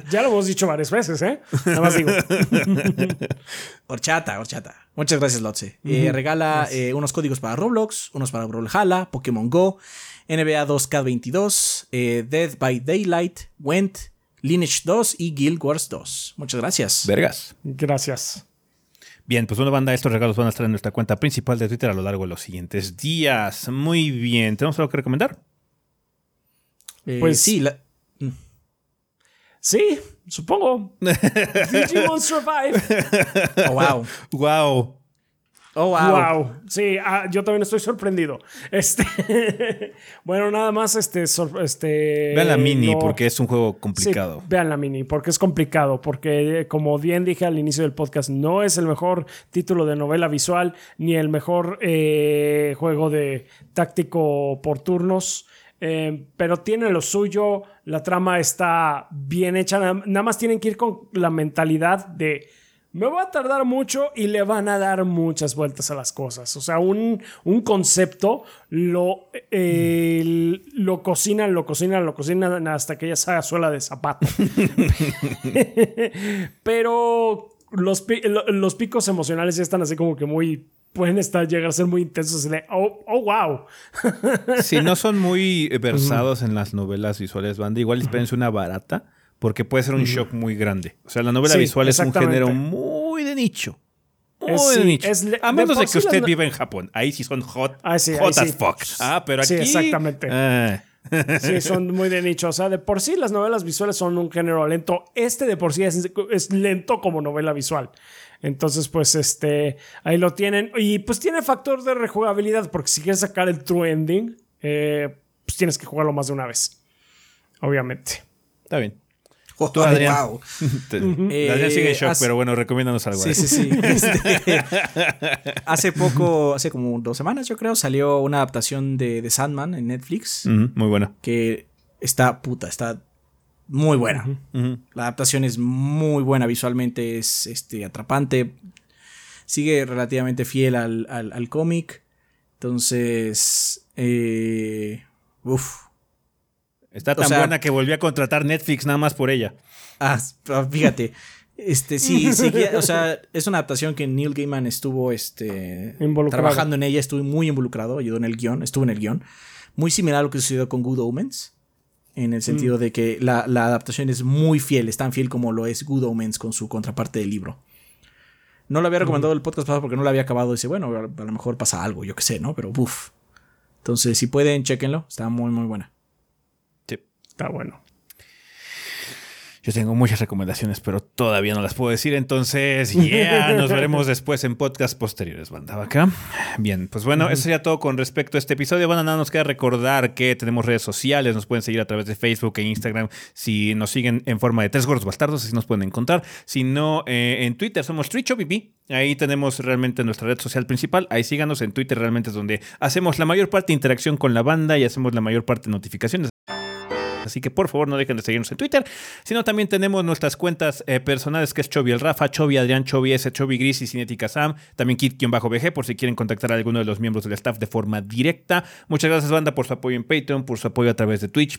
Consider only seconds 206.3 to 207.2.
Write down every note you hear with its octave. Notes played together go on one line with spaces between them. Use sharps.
C2 G2 A6
E1 A3 D#4 G4 A4 B4 G6 B6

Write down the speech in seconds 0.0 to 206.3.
Ya lo hemos dicho varias veces, ¿eh? Nada más digo. Horchata, horchata. Muchas gracias, Lotse. Eh, regala eh, unos códigos para Roblox, unos para Brawlhalla, Pokémon Go, NBA 2K22, eh, Dead by Daylight, Went, Lineage 2 y Guild Wars 2. Muchas gracias. Vergas. Gracias. Bien, pues una banda, estos regalos van a estar en nuestra cuenta principal de Twitter a lo largo de los siguientes días. Muy bien. ¿Tenemos algo que recomendar? Eh, Pues- sí, la- Sí, supongo. Digimon Survive. Oh, wow. ¡Wow! Oh, wow. Wow. Sí, ah, yo también estoy sorprendido. Este. bueno, nada más este. sor- este Vean la mini no- porque es un juego complicado. Sí, vean la mini, porque es complicado, porque eh, como bien dije al inicio del podcast, no es el mejor título de novela visual, ni el mejor eh, juego de táctico por turnos, eh, pero tiene lo suyo, la trama está bien hecha, na- nada más tienen que ir con la mentalidad de me voy a tardar mucho y le van a dar muchas vueltas a las cosas. O sea, un, un concepto lo, eh, lo cocinan, lo cocinan, lo cocinan hasta que ya se haga suela de zapato. Pero los, los picos emocionales ya están así como que muy pueden estar, llegar a ser muy intensos. De, oh, oh, wow. si no son muy versados en las novelas visuales, banda, igual espérense una barata porque puede ser un shock muy grande. O sea, la novela visual es un género muy de nicho. Muy de nicho. a menos de, que usted viva en Japón. Ahí sí son hot, ah, hot as fuck. Ah, pero aquí. Sí, exactamente. Eh. sí, son muy de nicho. O sea, de por sí las novelas visuales son un género lento. Este de por sí es, es lento como novela visual. Entonces, pues, este, ahí lo tienen. Y pues tiene factor de rejugabilidad, porque si quieres sacar el true ending, eh, pues tienes que jugarlo más de una vez. Obviamente. Está bien. Tú, Adrián. Wow. Adrián sigue en shock, pero bueno, recomiéndanos algo. Sí, sí, sí. Este, hace poco, hace como dos semanas, yo creo, salió una adaptación de, de Sandman en Netflix. muy buena. Que está puta, está muy buena. La adaptación es muy buena visualmente, es este, atrapante. Sigue relativamente fiel al, al, cómic. Entonces, eh, uff, Está tan buena que volví a contratar Netflix nada más por ella. Ah, fíjate. Este, sí, sí, o sea, es una adaptación que Neil Gaiman estuvo este, trabajando en ella, estuvo muy involucrado, ayudó en el guion, estuvo en el guion. Muy similar a lo que sucedió con Good Omens, en el sentido mm. de que la, adaptación es muy fiel, es tan fiel como lo es Good Omens con su contraparte del libro. No lo había recomendado mm. el podcast pasado porque no lo había acabado. Dice, bueno, a lo mejor pasa algo, yo qué sé, ¿no? Pero uff. Entonces, si pueden, chequenlo. Está muy, muy buena. Está bueno. Yo tengo muchas recomendaciones, pero todavía no las puedo decir. Entonces, ya nos veremos después en podcast posteriores, banda acá. Bien, pues bueno, eso sería todo con respecto a este episodio. Bueno, nada, nos queda recordar que tenemos redes sociales. Nos pueden seguir a través de Facebook e Instagram. Si nos siguen en forma de Tres Gordos Bastardos, así nos pueden encontrar. Si no, eh, en Twitter somos TrichoPP. Ahí tenemos realmente nuestra red social principal. Ahí síganos en Twitter, realmente es donde hacemos la mayor parte de interacción con la banda y hacemos la mayor parte de notificaciones.